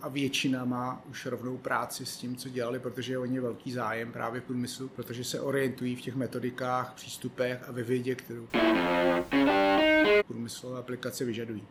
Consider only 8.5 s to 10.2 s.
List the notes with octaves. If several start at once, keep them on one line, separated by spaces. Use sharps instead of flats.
A#2 E4
F2
C#3
D4 G4
D#4
G#3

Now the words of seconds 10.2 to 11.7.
průmyslové aplikace vyžadují.